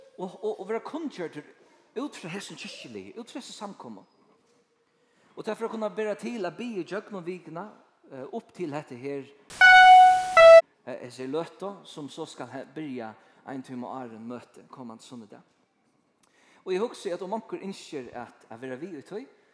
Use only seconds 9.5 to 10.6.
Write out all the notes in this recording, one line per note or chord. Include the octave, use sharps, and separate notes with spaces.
F#5
E5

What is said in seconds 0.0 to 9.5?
og, og, og være kundgjørt ut fra hessen kyrkjelig, ut fra hessen samkomne. Og derfor kunne jeg bære til at be i djøkken og vikene opp til dette her